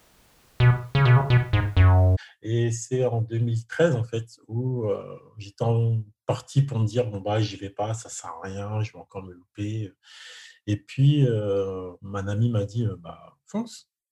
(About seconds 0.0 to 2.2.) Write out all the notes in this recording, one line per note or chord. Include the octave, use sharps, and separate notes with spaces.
B2
C#3
B2
C#3
B2
G#2
F#2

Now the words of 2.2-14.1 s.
Et c'est en 2013, en fait, où euh, j'étais parti pour me dire, bon, bah, j'y vais pas, ça sert à rien, je vais encore me louper. Et puis, euh, mon ami m'a dit, euh, bah, fonce,